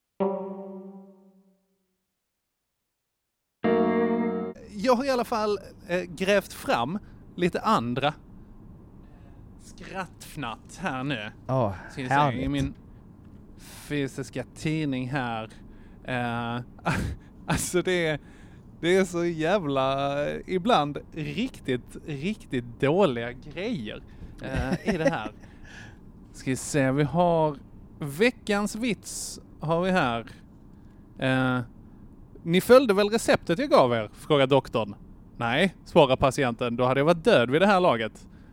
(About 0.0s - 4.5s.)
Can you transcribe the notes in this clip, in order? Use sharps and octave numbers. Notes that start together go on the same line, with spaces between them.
F#3 G3
F#2 F#3 A3 A#3 D#4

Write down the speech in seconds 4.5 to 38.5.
Jag har i alla fall eh, grävt fram lite andra skrattfnatt här nu. Åh, Ska se, härligt. I min fysiska tidning här. Eh, alltså det är, det är så jävla, eh, ibland riktigt, riktigt dåliga grejer eh, i det här. Ska vi se, vi har veckans vits har vi här. Eh, ni följde väl receptet jag gav er? Frågar doktorn. Nej, svarar patienten. Då hade jag varit död vid det här laget.